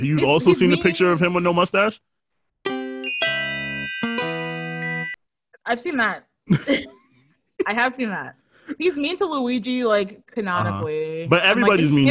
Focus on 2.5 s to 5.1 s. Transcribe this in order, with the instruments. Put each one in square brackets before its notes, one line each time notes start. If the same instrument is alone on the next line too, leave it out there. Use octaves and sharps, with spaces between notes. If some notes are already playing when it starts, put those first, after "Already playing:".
[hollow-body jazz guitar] C4 G4
[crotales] D#7 F7
[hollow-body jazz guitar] C#2 E5 [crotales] G6 B6 F#7
[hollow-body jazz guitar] A#3
E3 B3 B4
[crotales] B6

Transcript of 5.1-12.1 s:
I've seen that. I have seen that. He's mean to Luigi, like canonically. Uh-huh. But And, like, everybody's mean